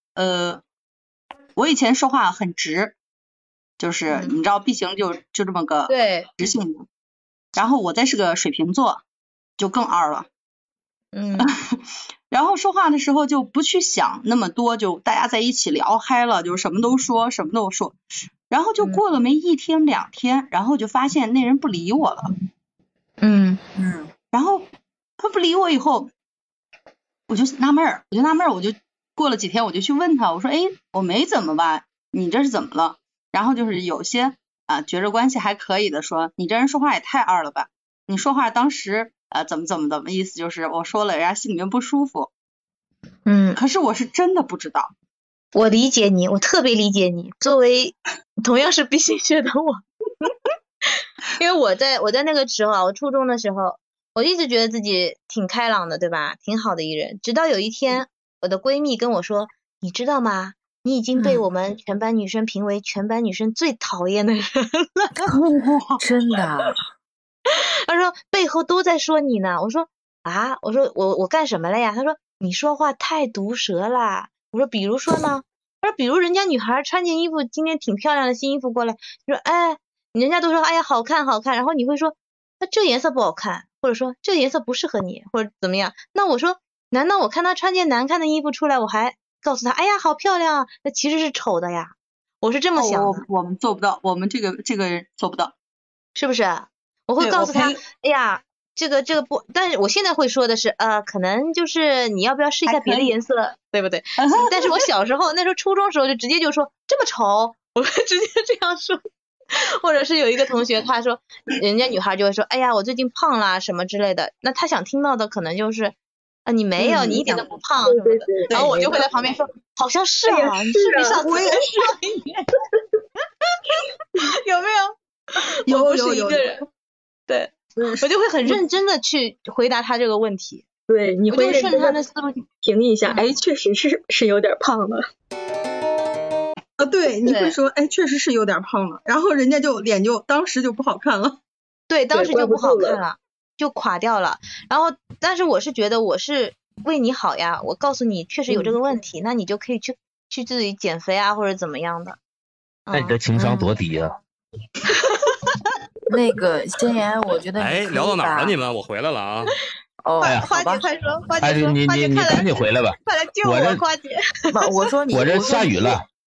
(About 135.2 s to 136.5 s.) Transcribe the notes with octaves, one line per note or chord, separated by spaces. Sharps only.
G3 F#4 A4
D#3
G4
C4 F#4 A4
D#4
A3 G4
A4
D#3 G4
D#4 G4